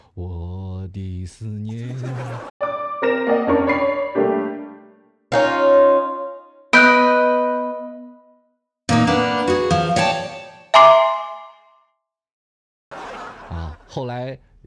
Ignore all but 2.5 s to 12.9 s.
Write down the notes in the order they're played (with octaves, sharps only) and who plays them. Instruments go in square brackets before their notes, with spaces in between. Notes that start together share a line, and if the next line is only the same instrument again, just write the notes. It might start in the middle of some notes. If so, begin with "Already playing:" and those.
[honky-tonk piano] D5 D6
C4 A#4 A#6 E7
A#3 D5 D#5 F#5
F2 C#4 D4 A#4 C#6
C#5 D5 B5 C7
G3 A3 A#3 D4 G4
[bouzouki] C#4 D#4 F4
[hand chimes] B3 [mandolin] B4 [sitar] D#5 [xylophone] F#6 G6 D7
[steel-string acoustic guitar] A#2 A#3 D#4
A#3 B3 D4
F#4 G#4
F3
C#5 D5 G5 A5
[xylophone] E5 G#5 A#5 C6 D6 C7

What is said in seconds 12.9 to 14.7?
啊，后来